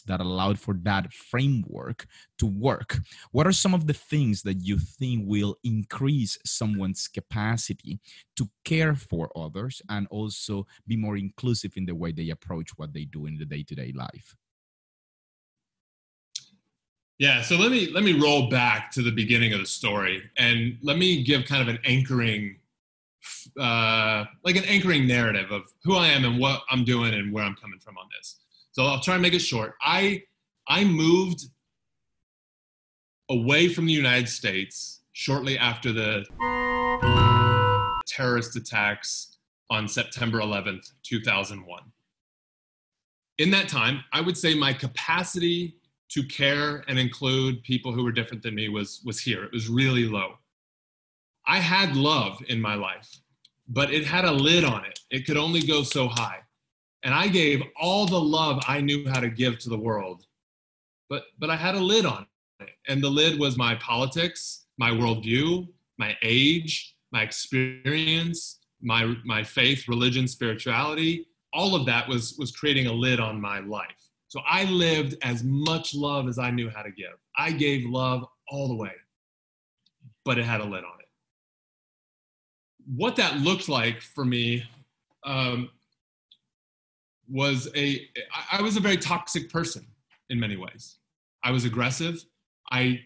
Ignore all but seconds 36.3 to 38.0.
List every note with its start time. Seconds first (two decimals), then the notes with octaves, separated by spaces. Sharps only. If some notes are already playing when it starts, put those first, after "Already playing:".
36.41 B3 A#5 C6
37.02 F#1 B2 B4 A#5 C6 F#6 F7
37.16 G#2 F4 B5 E6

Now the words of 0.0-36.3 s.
that allowed for that framework to work. What are some of the things that you think will increase someone's capacity to care for others and also be more inclusive in the way they approach what they do in the day-to-day life? Yeah so let me let me roll back to the beginning of the story and let me give kind of an anchoring uh, like an anchoring narrative of who I am and what I'm doing and where I'm coming from on this. So I'll try and make it short. I I moved away from the United States shortly after the